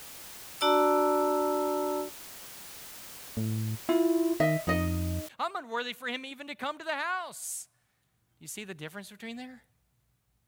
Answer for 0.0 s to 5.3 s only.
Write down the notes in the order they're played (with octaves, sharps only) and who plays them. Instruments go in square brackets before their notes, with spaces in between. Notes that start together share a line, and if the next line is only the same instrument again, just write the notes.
[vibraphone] D4 F#4 D5 A5 A#5 E6
[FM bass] A2
[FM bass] E4 [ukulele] F4
[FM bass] D#3 [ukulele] D#5 E5
[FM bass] F2 [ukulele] D#4 D#5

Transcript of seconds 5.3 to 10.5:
I'm unworthy for him even to come to the house. You see the difference between there?